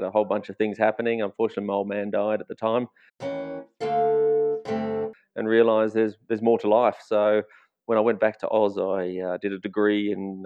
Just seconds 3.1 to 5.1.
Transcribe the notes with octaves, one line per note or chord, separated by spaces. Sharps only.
D#2 D#3 E3 C#4
D2 D3 E3 A#3 A4 F5
G2 D3 G3 A3 C4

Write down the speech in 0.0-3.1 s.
a whole bunch of things happening. Unfortunately, my old man died at the time